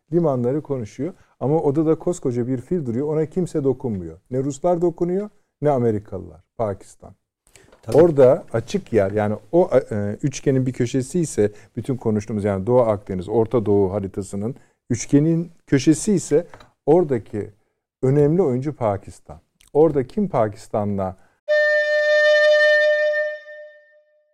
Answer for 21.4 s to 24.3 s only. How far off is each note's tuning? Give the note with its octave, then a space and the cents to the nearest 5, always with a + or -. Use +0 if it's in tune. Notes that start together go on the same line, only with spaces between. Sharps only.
D5 +40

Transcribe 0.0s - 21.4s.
limanları konuşuyor. Ama odada koskoca bir fil duruyor. Ona kimse dokunmuyor. Ne Ruslar dokunuyor ne Amerikalılar. Pakistan. Tabii. Orada açık yer yani o e, üçgenin bir köşesi ise bütün konuştuğumuz yani Doğu Akdeniz, Orta Doğu haritasının üçgenin köşesi ise oradaki önemli oyuncu Pakistan. Orada kim Pakistan'la